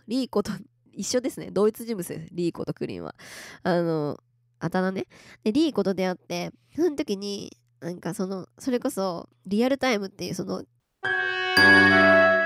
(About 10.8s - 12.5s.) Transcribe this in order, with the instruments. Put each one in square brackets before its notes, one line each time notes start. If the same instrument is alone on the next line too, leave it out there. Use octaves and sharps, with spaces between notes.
[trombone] F#4 [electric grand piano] G6 G#6
[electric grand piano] G2 D4 [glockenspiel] G#6
[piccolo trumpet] E5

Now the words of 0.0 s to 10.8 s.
リーコと一緒ですね。同一人物です。リーコとクリンは。あの、あだ名ね。で、リーコと出会って、その時に、なんかその、それこそ、リアルタイムっていうその、